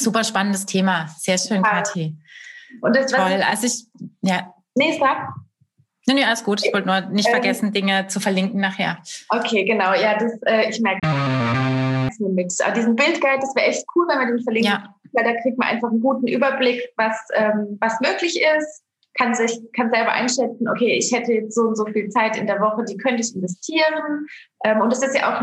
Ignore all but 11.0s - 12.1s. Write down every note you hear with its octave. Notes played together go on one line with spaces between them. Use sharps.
D#3
C#3
C3
A#2
C3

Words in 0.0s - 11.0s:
super spannendes Thema. Sehr schön, ja. Kathi. Und das, Toll. Also ich, ja. Nee, sag. Nee, nee, alles gut. Ich wollte nur nicht ähm, vergessen, Dinge zu verlinken nachher. Okay, genau. Ja, das, äh, ich merke